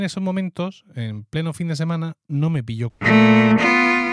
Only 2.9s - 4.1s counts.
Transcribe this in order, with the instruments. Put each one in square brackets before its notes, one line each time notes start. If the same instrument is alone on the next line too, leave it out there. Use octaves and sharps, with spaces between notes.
[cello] A#2 A3
B3 F4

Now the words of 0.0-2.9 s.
esos momentos, en pleno fin de semana, no me pilló